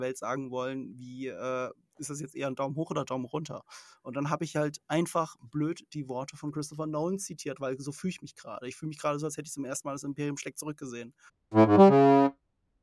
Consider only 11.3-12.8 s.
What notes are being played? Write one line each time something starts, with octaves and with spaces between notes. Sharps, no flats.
A2
G#2
G3
C#3